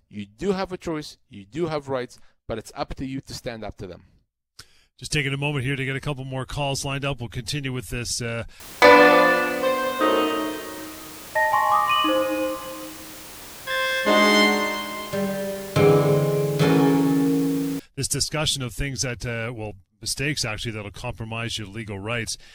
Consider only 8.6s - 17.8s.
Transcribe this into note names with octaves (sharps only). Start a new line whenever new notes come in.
F3 B3 D4 D5
C5
F#2 A3 D#4
D#5 A5 A#6
G#5 C6 C#6
C6 D6 D#6
C6 D#7 F#7
D#4 C5
C5 G#6 A6
G#3 D4 D#4 F#4 C6
G3
D3 E3 G#3 C4
E3 F#3 A3 C#4 A4 A#4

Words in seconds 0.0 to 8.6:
You do have a choice, you do have rights, but it's up to you to stand up to them. Just taking a moment here to get a couple more calls lined up. We'll continue with this uh,